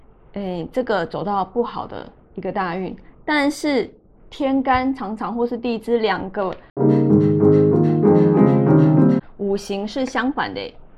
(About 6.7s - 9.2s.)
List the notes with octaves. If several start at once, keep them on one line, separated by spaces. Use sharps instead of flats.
C#3 G3 A#3 D#4
G#2 D#3 G#3
G#2 D#3 G#3 C4
D#3 A#3 F4
F2 D#3 G#3
C#3 G#3 C4 F4 G#4
C2 C3 D#3 G3 C#4
A#2 G3 C4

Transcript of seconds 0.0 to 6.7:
哎这个走到不好的一个大运。但是天干常常或是地支两个